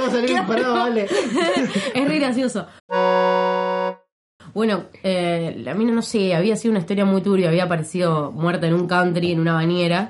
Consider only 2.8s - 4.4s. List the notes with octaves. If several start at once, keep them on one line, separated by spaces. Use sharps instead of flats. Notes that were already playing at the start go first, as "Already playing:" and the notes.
F#3 B4 C#5 A#5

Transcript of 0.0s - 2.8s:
va a salir el parado, vale. es re gracioso.